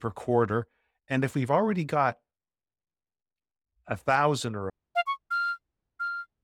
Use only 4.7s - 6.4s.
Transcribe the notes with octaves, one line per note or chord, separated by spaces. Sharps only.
F5
C#6
F6
F6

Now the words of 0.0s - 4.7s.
per quarter. And if we've already got a thousand or